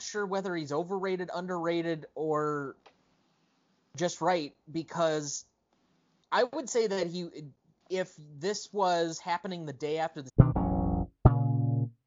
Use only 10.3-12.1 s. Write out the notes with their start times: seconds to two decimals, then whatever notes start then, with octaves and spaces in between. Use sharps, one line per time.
10.38 D2 B2 D#3 D4
10.55 E1 A1 F#3 C#4
11.25 A#2 C#3